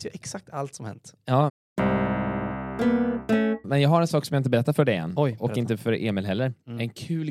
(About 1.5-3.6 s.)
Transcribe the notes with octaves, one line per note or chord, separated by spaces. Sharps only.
C2 G#2 G3
A#3 B3
A3 C#4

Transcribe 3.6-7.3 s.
men jag har en sak som jag inte berättar för dig än. Oj, och inte för Emil heller. Mm. En kul